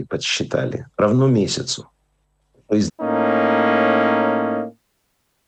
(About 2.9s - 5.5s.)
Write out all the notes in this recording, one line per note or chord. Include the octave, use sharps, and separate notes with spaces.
A2 A#3 C#4 D#4